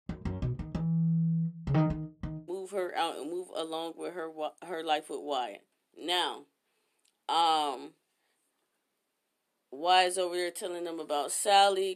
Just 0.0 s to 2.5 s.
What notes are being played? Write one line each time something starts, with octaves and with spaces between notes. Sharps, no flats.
F#2
F#2
B2
D#3
E3
C#3
D#3
D#3
D#3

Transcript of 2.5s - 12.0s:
move her out and move along with her her life with Wyatt. Now, um." Wyatt's over there telling them about Sally.